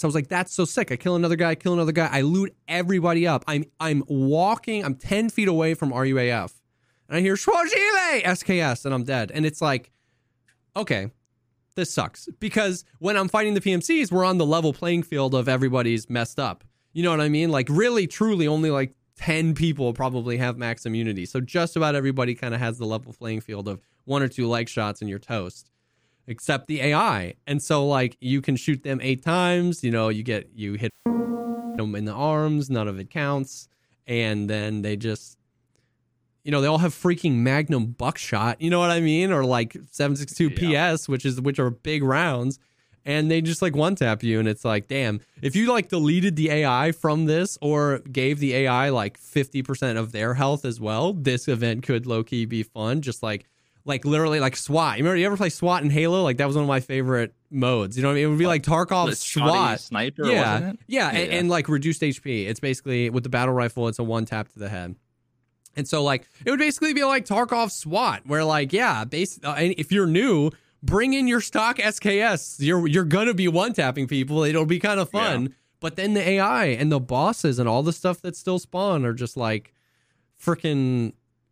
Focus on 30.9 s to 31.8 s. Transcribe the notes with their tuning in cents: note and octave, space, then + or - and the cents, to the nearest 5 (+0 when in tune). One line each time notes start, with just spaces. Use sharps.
A#3 +15